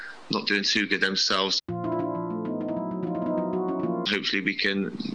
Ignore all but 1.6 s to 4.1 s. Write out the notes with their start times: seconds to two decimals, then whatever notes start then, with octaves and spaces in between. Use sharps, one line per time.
1.69 A#2 F3 F4
1.84 D4 E4
1.92 F4
1.99 D4 E4
2.15 F3
2.30 A3
2.45 B3 D#4
2.61 D#4
2.68 E4
2.77 F#3
2.91 F#3
3.03 F3 F4
3.07 D#4
3.15 E4
3.22 B3 D#4
3.38 F#3 E4
3.53 F#3 F#4
3.68 C#4 E4
3.80 E4
3.83 F3 A#3 F4